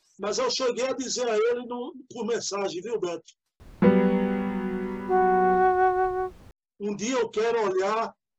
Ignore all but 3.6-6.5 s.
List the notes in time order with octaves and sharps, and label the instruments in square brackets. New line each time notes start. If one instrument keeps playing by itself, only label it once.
[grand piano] F#3 G3 B3
[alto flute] F#4